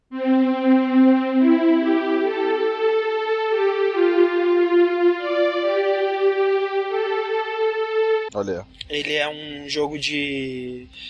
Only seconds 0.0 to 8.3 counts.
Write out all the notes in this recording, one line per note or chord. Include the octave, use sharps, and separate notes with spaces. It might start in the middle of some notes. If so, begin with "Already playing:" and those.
C4
E4
G4
A4
A4
A4
G4
F4
F4
F4
D5
G4
A4
A4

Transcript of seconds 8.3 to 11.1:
Olha, Ele é um jogo de